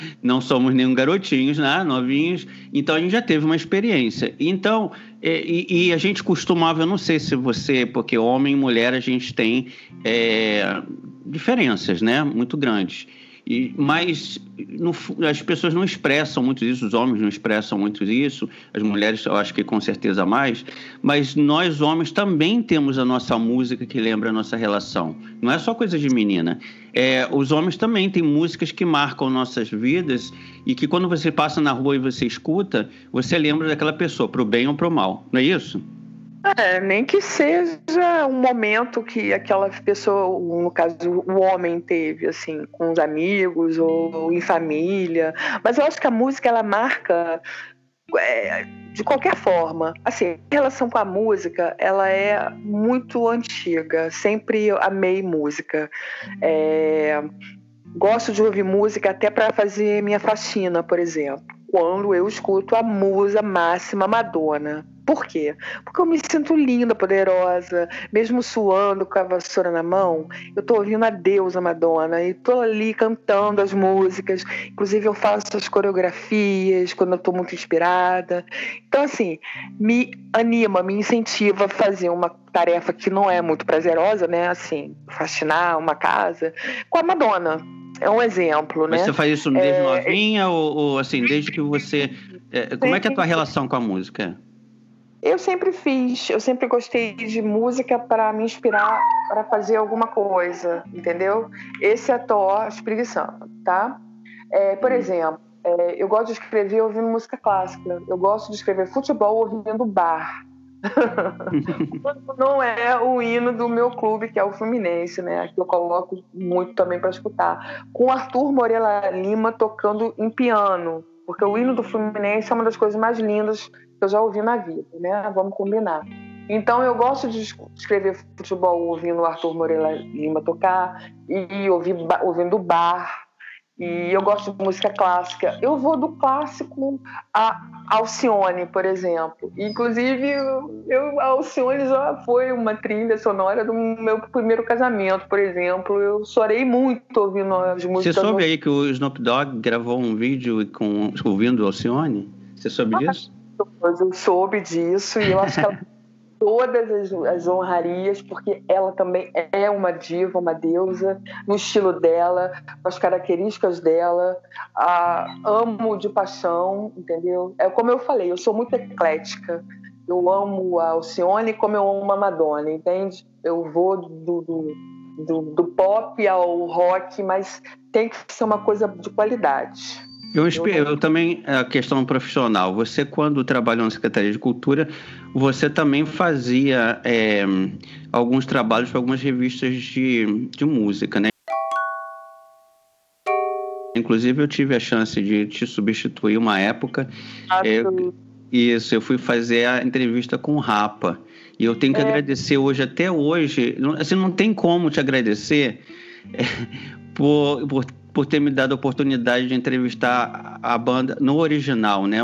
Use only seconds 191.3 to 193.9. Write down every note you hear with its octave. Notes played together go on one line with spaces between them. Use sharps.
E5 G5 C#6
C#6 F#6
G4 G#4 D#5 F#5 C#6 D7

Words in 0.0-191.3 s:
Não somos nenhum garotinhos, né? Novinhos. Então a gente já teve uma experiência. Então, é, e, e, a gente costumava, eu não sei se você, porque homem e mulher a gente tem é, diferenças, né? Muito grandes. E, mas no, as pessoas não expressam muito isso, os homens não expressam muito isso, as mulheres eu acho que com certeza mais, mas nós homens também temos a nossa música que lembra a nossa relação. Não é só coisa de menina. É, os homens também têm músicas que marcam nossas vidas e que quando você passa na rua e você escuta, você lembra daquela pessoa, pro bem ou pro mal. Não é isso? É, nem que seja um momento que aquela pessoa, no caso, o homem teve, assim, com os amigos ou em família. Mas eu acho que a música, ela marca é, de qualquer forma. Assim, em relação com a música, ela é muito antiga. Sempre amei música. É, gosto de ouvir música até para fazer minha faxina, por exemplo. Quando eu escuto a musa máxima Madonna. Por quê? Porque eu me sinto linda, poderosa, mesmo suando com a vassoura na mão, eu tô ouvindo a deusa Madonna e tô ali cantando as músicas. Inclusive eu faço as coreografias quando eu tô muito inspirada. Então assim, me anima, me incentiva a fazer uma tarefa que não é muito prazerosa, né? Assim, faxinar uma casa com a Madonna. É um exemplo, Mas né? você faz isso desde é... novinha ou, ou, assim, desde que você... É, como é que é a tua relação com a música? Eu sempre fiz, eu sempre gostei de música para me inspirar para fazer alguma coisa, entendeu? Esse é Thor espreguiçando, tá? É, por exemplo, é, eu gosto de escrever ouvindo música clássica. Eu gosto de escrever futebol ouvindo bar. não é o hino do meu clube, que é o Fluminense, né? Que eu coloco muito também para escutar. Com Arthur Morela Lima tocando em piano, porque o hino do Fluminense é uma das coisas mais lindas que eu já ouvi na vida, né? Vamos combinar. Então eu gosto de escrever futebol ouvindo o Arthur Moreira Lima tocar e ouvir, ouvindo bar. E eu gosto de música clássica. Eu vou do clássico a Alcione, por exemplo. Inclusive, eu, a Alcione já foi uma trilha sonora do meu primeiro casamento, por exemplo. Eu chorei muito ouvindo as músicas. Você soube aí que o Snoop Dogg gravou um vídeo com, ouvindo Alcione? Você soube ah, eu soube disso e eu acho que ela todas as, as, honrarias, porque ela também é uma diva, uma deusa, no estilo dela, com as características dela. A, amo de paixão, entendeu? É como eu falei, eu sou muito eclética. Eu amo a Alcione como eu amo a Madonna, entende? Eu vou do, do, do, do pop ao rock, mas tem que ser uma coisa de qualidade. Eu, espero, eu também, a questão profissional, você quando trabalhou na Secretaria de Cultura, você também fazia é, alguns trabalhos para algumas revistas de, de música, né?